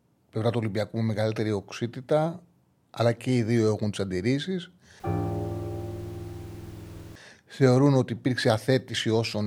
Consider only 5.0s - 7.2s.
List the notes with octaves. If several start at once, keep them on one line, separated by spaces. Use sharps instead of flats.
E1 G#2 E4 F4 D5 G5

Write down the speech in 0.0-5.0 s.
Πλευρά του Ολυμπιακού με μεγαλύτερη οξύτητα αλλά και οι δύο έχουν τις αντιρρήσεις.